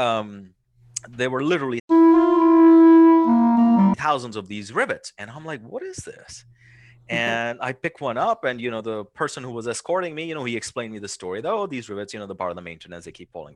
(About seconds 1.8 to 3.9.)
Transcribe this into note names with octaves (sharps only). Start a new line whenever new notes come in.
E4
F4
E4
A#3
A#3
G3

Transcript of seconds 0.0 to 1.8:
um, there were literally